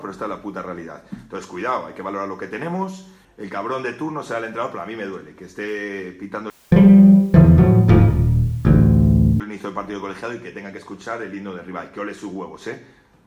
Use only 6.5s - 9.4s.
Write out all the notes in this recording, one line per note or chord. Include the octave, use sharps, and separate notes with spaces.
F3 G3
E2 D3 E3 F3
A2 F3 F#3
D#1 D2 G#2 F3
D#1
A1 D2